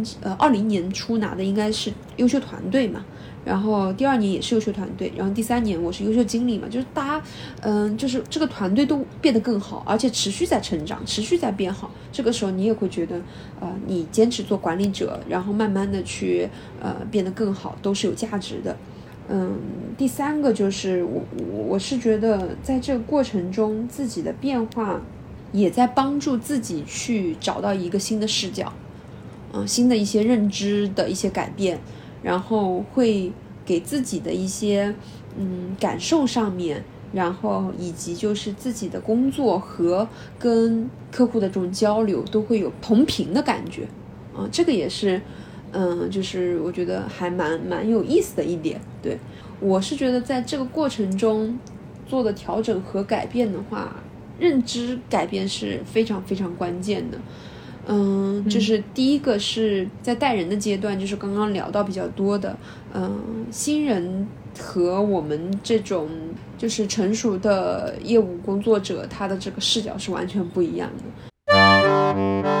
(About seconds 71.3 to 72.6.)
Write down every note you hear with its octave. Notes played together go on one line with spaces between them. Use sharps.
G2 D5
D3 G3
G2
D3 G3